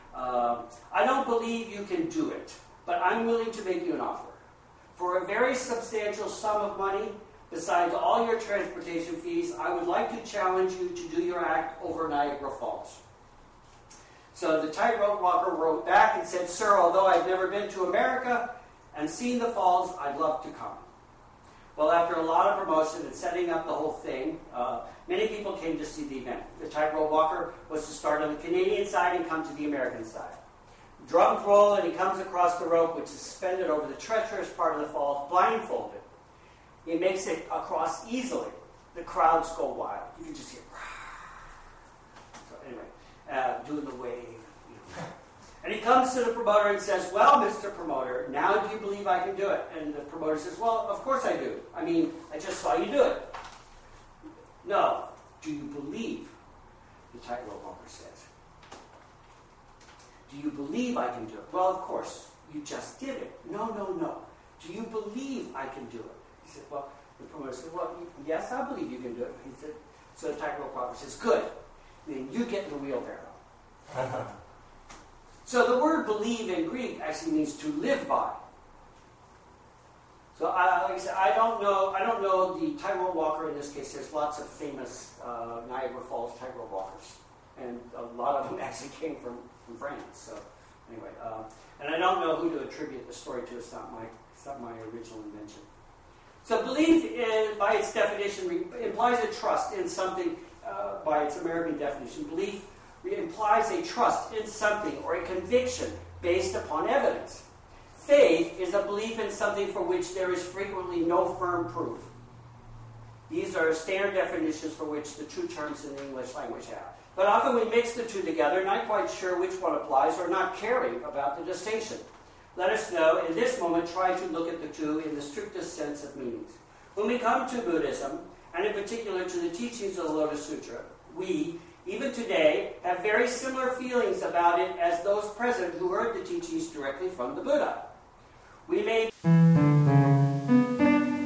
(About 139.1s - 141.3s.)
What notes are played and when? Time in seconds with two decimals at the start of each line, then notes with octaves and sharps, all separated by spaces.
139.24 E3
139.55 D3
139.86 C#3
140.48 B3
140.79 D4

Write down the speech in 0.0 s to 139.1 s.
uh, I don't believe you can do it, but I'm willing to make you an offer. For a very substantial sum of money, besides all your transportation fees, I would like to challenge you to do your act over Niagara Falls. So the tightrope walker wrote back and said, Sir, although I've never been to America and seen the falls, I'd love to come. Well, after a lot of promotion and setting up the whole thing, uh, many people came to see the event. The tightrope walker was to start on the Canadian side and come to the American side. Drums roll, and he comes across the rope, which is suspended over the treacherous part of the falls, blindfolded. He makes it across easily. The crowds go wild. You can just hear. So anyway, uh, doing the wave. And he comes to the promoter and says, Well, Mr. Promoter, now do you believe I can do it? And the promoter says, Well, of course I do. I mean, I just saw you do it. No. Do you believe? The tightrope walker says. Do you believe I can do it? Well, of course. You just did it. No, no, no. Do you believe I can do it? He said, Well, the promoter said, Well, yes, I believe you can do it. He said, So the tightrope walker says, Good. Then you get the wheelbarrow. So the word believe in Greek actually means to live by. So I, like I said, I don't know. I don't know the tightrope walker in this case. There's lots of famous uh, Niagara Falls tightrope walkers, and a lot of them actually came from, from France. So anyway, um, and I don't know who to attribute the story to. It's not my it's not my original invention. So belief, in, by its definition, implies a trust in something. Uh, by its American definition, belief implies a trust in something or a conviction based upon evidence. Faith is a belief in something for which there is frequently no firm proof. These are standard definitions for which the two terms in the English language have. But often we mix the two together, not quite sure which one applies or not caring about the distinction. Let us know in this moment, try to look at the two in the strictest sense of meanings. When we come to Buddhism, and in particular to the teachings of the Lotus Sutra, we, even today, have very similar feelings about it as those present who heard the teachings directly from the Buddha. We may